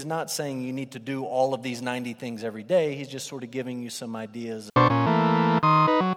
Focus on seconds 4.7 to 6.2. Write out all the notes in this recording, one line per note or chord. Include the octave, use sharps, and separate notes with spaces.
B2 D4 C5 C#6
A#2 C#4
E3 A3 A#3
D#3 C6 D#6
D#4 B4
F#3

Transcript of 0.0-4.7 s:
not saying you need to do all of these 90 things every day. He's just sort of giving you some ideas